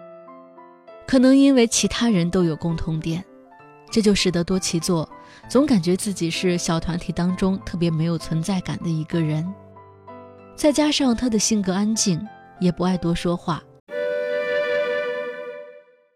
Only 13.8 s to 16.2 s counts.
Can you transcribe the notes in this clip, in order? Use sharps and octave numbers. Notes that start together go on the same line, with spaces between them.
B4 D5